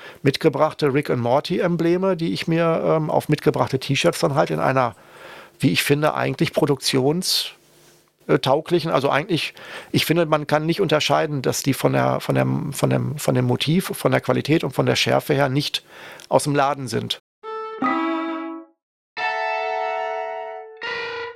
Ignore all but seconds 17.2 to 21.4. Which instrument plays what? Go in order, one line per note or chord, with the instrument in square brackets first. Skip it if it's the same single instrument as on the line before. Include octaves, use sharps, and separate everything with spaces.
[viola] A4
[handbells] C4 D#6 B6 [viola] C#4 E4
[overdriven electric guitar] A4 A5 [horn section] E5 A#5 [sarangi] F#5
[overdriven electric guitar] A#4 B4